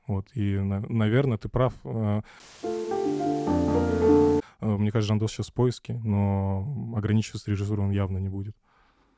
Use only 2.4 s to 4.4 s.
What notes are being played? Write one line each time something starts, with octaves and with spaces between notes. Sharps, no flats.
A3 F4 F5
A3
G4 G5
D3
F4 F5
D3
F2 D4 D5
F2
A#3 A#4
A3
A3 A4
D3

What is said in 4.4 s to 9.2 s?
э, Мне кажется, Жандос сейчас в поиске, но ограничиваться режиссурой он явно не будет.